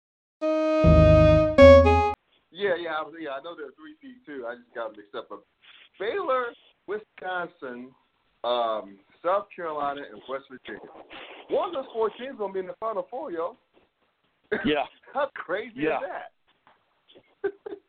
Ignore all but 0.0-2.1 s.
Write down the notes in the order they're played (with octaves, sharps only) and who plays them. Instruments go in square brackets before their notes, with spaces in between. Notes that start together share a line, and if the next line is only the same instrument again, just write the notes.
[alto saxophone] D#4
[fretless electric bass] G#1 D#2 E3
[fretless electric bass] E2 C4 [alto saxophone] C#5
[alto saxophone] G#4